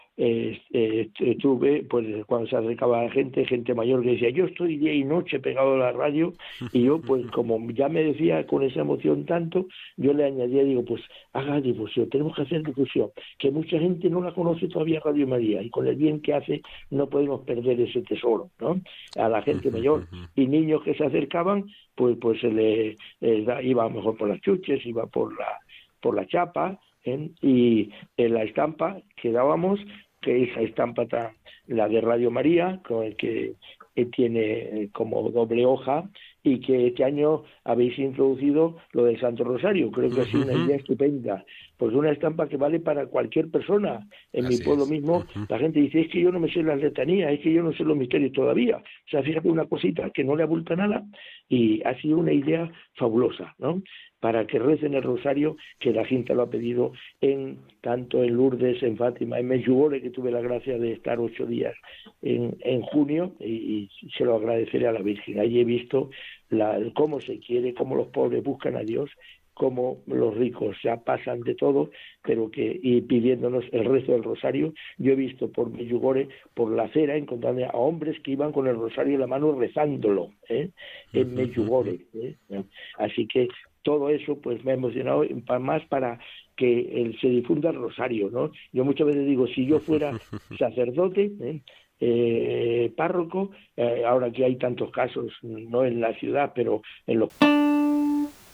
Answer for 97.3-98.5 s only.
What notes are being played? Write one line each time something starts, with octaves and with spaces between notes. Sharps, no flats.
D4